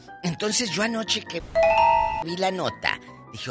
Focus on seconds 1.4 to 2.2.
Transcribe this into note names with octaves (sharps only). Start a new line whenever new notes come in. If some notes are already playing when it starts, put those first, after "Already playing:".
E5
G#5
A5
A#5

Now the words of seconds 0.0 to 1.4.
Entonces yo anoche que